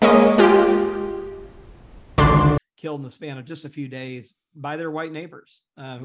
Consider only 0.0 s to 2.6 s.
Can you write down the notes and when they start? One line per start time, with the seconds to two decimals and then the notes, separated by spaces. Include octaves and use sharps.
0.02 G#3 A#3 C#5 D#5
0.38 G#3 F4 G4
2.18 G#1 C#2 D3 D4 C6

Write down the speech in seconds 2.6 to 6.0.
killed in the span of just a few days by their white neighbors uh, who